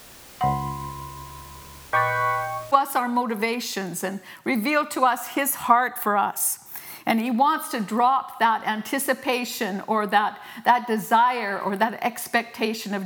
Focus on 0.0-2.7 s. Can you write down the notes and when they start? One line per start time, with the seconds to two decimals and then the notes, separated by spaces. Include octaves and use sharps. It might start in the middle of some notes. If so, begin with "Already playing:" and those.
0.41 C#2 F#5 B5 C6
1.93 A#2 B4 D#5 G5 C#6 D6 A6